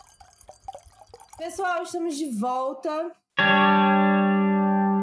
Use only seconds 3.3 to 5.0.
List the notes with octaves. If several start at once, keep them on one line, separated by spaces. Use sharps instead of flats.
G3 D4 C#5